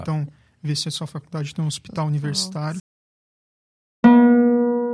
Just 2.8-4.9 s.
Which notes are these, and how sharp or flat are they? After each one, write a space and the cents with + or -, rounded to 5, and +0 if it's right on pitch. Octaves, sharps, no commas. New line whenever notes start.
B3 -45